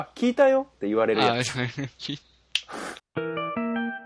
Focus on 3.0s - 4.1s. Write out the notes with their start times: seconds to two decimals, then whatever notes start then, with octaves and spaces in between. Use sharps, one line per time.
3.17 E3 A#4
3.37 D5
3.56 A#3 E5
3.76 G5